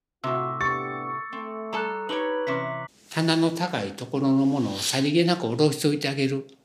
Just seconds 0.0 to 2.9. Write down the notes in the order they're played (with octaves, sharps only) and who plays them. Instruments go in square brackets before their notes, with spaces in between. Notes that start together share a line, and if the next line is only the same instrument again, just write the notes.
[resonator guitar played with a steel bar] A2 C3 [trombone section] F4 F#4 [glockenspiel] C#6 D6 E6
[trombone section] B3 D4 G4 [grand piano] C#6 A6 [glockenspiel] C#7
[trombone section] A3 [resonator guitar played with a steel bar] C4
[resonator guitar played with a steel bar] G3 A4 A5 [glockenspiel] A#5 F#6
[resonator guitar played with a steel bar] D#4 G4 C#5 [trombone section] B4 [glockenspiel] F#7
[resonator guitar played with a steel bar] C3 E3 C#4 [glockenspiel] D6 B6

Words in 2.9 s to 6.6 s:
棚の高いところのものをさりげなく下ろしておいてあげる。